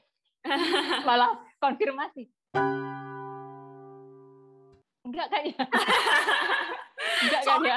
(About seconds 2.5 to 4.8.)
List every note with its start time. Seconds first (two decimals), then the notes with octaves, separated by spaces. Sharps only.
2.54 C#3 G4 G5 B5 F#6 G#6